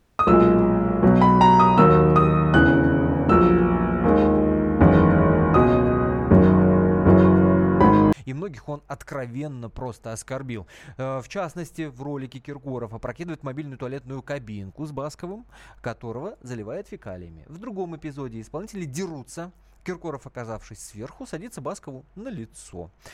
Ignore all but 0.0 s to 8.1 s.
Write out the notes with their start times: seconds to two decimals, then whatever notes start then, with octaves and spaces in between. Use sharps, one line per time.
0.19 D#6
0.27 B1 A#2 G#3 E6
1.03 B1 B2 F#3
1.21 B5
1.41 A#5
1.59 D#6
1.78 D#2 D#3 F#3 E6
2.16 D#6
2.53 E1 E2 C#3 E3 F#6
3.28 A#1 A#2 F#3 E6
4.04 D#2 D#3 G#3
4.79 F#1 E2 D#3 G#3
5.54 C#2 B2 G#3 D#6
6.31 F#1 F#2 D#3
7.06 F#1 F#2 C#3 E3
7.81 G#1 G#2 D#3 B5